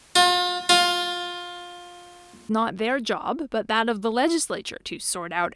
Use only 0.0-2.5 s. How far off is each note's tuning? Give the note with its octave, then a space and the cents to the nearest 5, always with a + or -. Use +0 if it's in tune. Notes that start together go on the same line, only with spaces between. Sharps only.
F4 +35
F4 +15